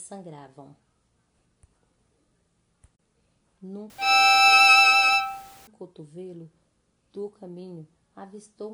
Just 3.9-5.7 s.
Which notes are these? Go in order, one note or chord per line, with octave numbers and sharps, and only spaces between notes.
G5 E6